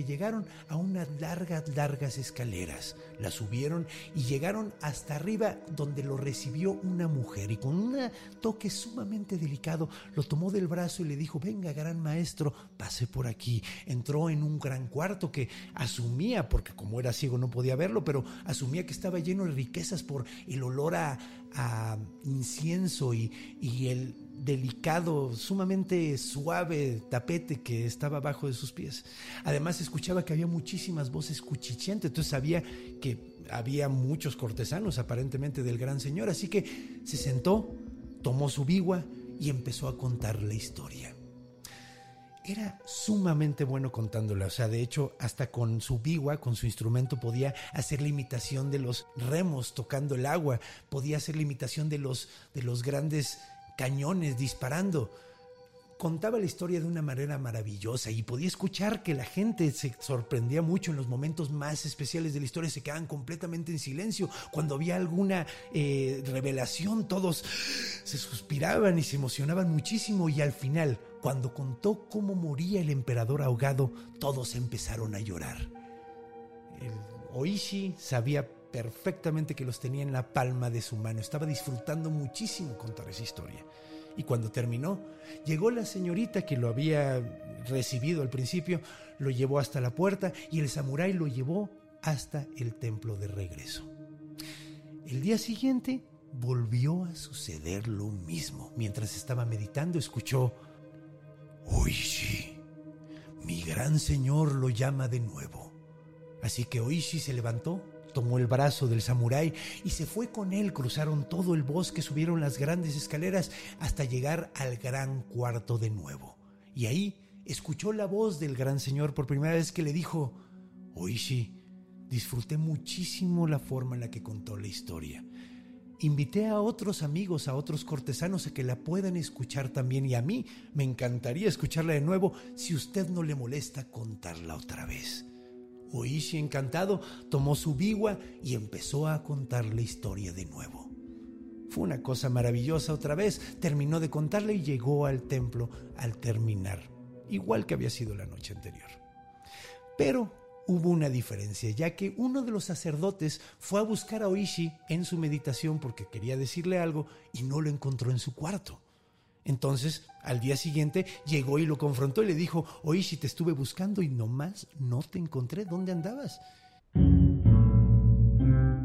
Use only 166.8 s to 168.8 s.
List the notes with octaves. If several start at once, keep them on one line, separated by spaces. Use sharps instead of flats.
C2 F2 C#3 F#3
A#1 A2 F#3 A#3
B1 C3 C4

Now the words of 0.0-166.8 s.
llegaron a unas largas, largas escaleras. Las subieron y llegaron hasta arriba donde lo recibió una mujer y con un toque sumamente delicado lo tomó del brazo y le dijo, venga gran maestro, pase por aquí. Entró en un gran cuarto que asumía, porque como era ciego no podía verlo, pero asumía que estaba lleno de riquezas por el olor a, incienso y, y el delicado, sumamente suave tapete que estaba abajo de sus pies. Además escuchaba que había muchísimas voces cuchicheantes, entonces sabía que había muchos cortesanos aparentemente del gran señor, así que se sentó, tomó su bigua y empezó a contar la historia. Era sumamente bueno contándola, o sea, de hecho, hasta con su bigua, con su instrumento, podía hacer la imitación de los remos tocando el agua, podía hacer la imitación de los, de los grandes cañones disparando. Contaba la historia de una manera maravillosa y podía escuchar que la gente se sorprendía mucho en los momentos más especiales de la historia, se quedaban completamente en silencio. Cuando había alguna eh, revelación, todos se suspiraban y se emocionaban muchísimo y al final, cuando contó cómo moría el emperador ahogado, todos empezaron a llorar. El Oishi sabía perfectamente que los tenía en la palma de su mano. Estaba disfrutando muchísimo contar esa historia. Y cuando terminó, llegó la señorita que lo había recibido al principio, lo llevó hasta la puerta y el samurái lo llevó hasta el templo de regreso. El día siguiente volvió a suceder lo mismo. Mientras estaba meditando, escuchó, Oishi, mi gran señor lo llama de nuevo. Así que Oishi se levantó tomó el brazo del samurái y se fue con él. Cruzaron todo el bosque, subieron las grandes escaleras hasta llegar al gran cuarto de nuevo. Y ahí escuchó la voz del gran señor por primera vez que le dijo, Oishi, disfruté muchísimo la forma en la que contó la historia. Invité a otros amigos, a otros cortesanos a que la puedan escuchar también y a mí me encantaría escucharla de nuevo si usted no le molesta contarla otra vez. Oishi, encantado, tomó su bigua y empezó a contar la historia de nuevo. Fue una cosa maravillosa otra vez. Terminó de contarle y llegó al templo al terminar, igual que había sido la noche anterior. Pero hubo una diferencia, ya que uno de los sacerdotes fue a buscar a Oishi en su meditación porque quería decirle algo y no lo encontró en su cuarto. Entonces, al día siguiente, llegó y lo confrontó y le dijo, Oishi, te estuve buscando y nomás no te encontré. ¿Dónde andabas?